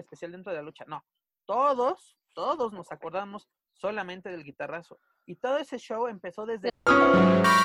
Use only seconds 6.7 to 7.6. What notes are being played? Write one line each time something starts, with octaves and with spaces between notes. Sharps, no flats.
C#4 D#4 F4 B4 D#6 F6
C5 E5 F#5
G#2 F#3
B5 C#6 D6 F6 G6 A#6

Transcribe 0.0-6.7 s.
especial dentro de la lucha. No, todos, todos nos acordamos solamente del guitarrazo. Y todo ese show empezó desde